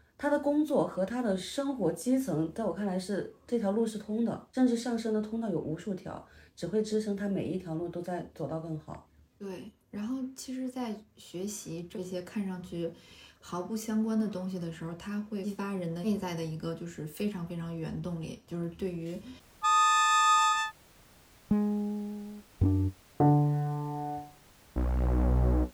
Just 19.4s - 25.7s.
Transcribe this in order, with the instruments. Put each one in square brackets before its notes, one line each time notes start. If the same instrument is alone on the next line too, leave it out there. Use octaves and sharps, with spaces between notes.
[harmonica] A5 D#6
[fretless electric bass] G#3
F#2 C4 D4
[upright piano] D3
[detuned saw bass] B1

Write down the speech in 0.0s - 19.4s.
他的工作和他的生活基层，在我看来是这条路是通的，甚至上升的通道有无数条，只会支撑他每一条路都在走到更好。对，然后其实，在学习这些看上去毫不相关的东西的时候，它会激发人的内在的一个就是非常非常原动力，就是对于